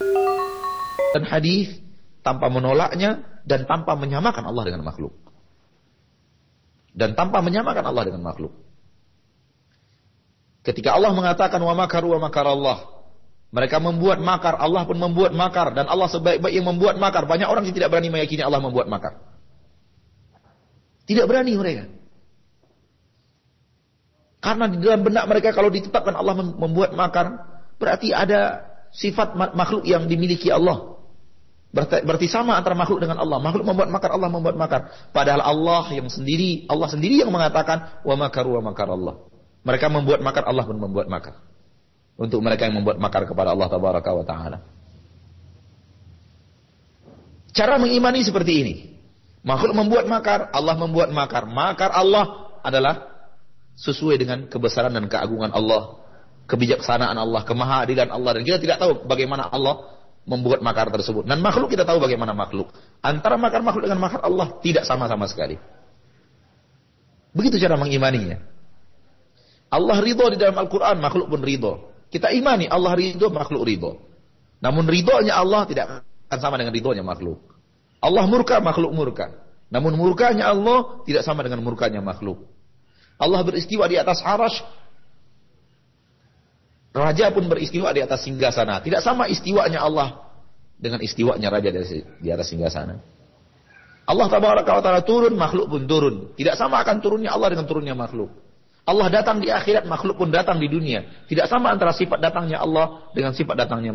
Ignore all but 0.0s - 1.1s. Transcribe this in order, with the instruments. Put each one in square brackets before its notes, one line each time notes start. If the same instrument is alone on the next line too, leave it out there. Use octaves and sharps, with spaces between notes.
[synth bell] G4
F#5
D6
C#6
C#6
C#6
C#5